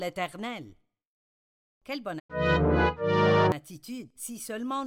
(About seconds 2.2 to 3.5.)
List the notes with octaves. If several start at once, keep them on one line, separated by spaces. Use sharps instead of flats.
D#2 D3 F3 B4 D#5
G#4 B4
G#2 D#3 F#3 A#4 D5